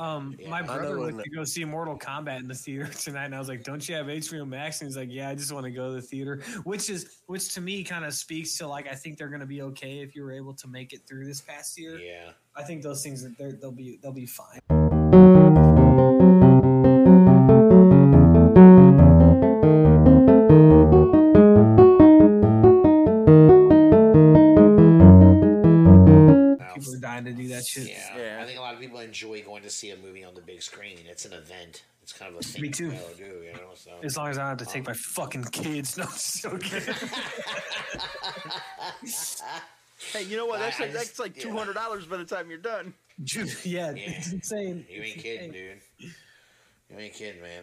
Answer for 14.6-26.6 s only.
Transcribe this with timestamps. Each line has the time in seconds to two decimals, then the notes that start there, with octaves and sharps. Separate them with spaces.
14.70 D#2
14.91 D#2
15.13 F#3
15.35 D#3
15.56 D#2
15.77 C3
15.98 C4
16.20 F#3
16.42 C3
16.63 C3
16.84 C4
17.06 F#3
17.27 C3
17.49 A3
17.70 F#3
17.91 C#3
18.13 E2
18.35 A3
18.56 F#3
18.77 C#3
18.98 E2
19.20 C4
19.42 A3
19.63 D#3
19.85 D#2
20.06 C4
20.28 A3
20.50 D#3
20.70 D#2
20.92 F#4
21.13 D#4
21.35 G#3
21.56 A2
21.78 F#4
22.00 D#4
22.20 G#3
22.43 A2
22.64 F#4
22.84 D#4
23.07 A3
23.27 D#3
23.49 F#4
23.71 D#4
23.92 A3
24.14 D#3
24.35 D#4
24.57 G#3
24.78 E3
25.00 F#2
25.21 D#4
25.42 G#3
25.64 E3
25.85 F#2
26.07 D#3
26.28 C#4